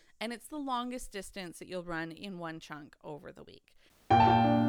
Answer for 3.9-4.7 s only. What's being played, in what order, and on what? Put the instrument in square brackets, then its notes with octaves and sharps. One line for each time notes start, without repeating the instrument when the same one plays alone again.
[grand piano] A#2 G5
A5
A#2 G5
D4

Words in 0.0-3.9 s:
And it's the longest distance that you'll run in one chunk over the week.